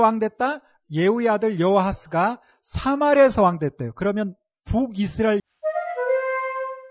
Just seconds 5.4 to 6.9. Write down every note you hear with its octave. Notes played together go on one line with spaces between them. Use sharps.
D#5
F5
E5
B4
C5